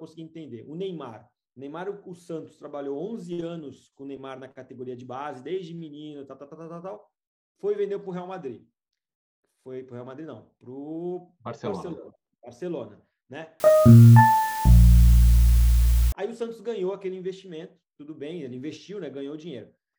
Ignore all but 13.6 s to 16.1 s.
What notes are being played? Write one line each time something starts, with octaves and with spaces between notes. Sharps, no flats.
D#5
A#2
A5
A#1